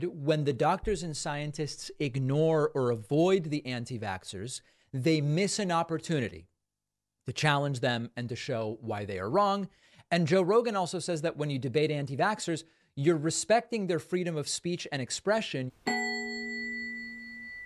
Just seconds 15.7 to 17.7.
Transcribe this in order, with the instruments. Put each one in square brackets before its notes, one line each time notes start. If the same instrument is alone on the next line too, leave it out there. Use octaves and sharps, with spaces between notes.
[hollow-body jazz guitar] A#3 G#4 F#5 [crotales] B6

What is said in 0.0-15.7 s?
When the doctors and scientists ignore or avoid the anti vaxxers, they miss an opportunity to challenge them and to show why they are wrong. And Joe Rogan also says that when you debate anti vaxxers, you're respecting their freedom of speech and expression.